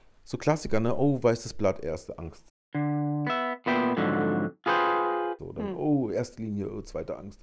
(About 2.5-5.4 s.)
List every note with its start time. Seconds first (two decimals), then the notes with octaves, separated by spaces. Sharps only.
2.75 D3
3.27 B3 E5
3.66 A#2 B3 E5 G5
3.97 F2 G#2 D3 F#3
4.66 F4 G#4 B4 C5 G5